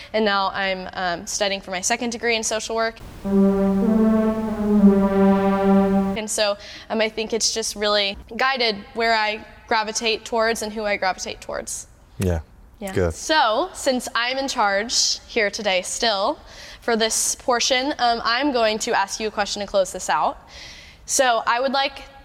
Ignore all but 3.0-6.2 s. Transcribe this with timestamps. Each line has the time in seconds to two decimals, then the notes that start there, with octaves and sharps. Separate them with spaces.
3.24 G3
3.82 A#3
3.86 A3
4.48 G#3
4.69 G#3
4.79 G3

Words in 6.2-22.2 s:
And so I think it's just really guided where I gravitate towards and who I gravitate towards. Yeah. Yeah. Good. So, since I'm in charge here today still for this portion, um, I'm going to ask you a question to close this out. So, I would like